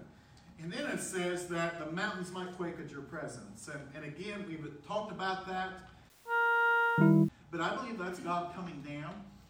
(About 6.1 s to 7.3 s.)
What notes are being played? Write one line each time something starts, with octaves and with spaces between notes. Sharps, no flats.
A#4
D#3 G3 E4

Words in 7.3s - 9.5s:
but I believe that's God coming down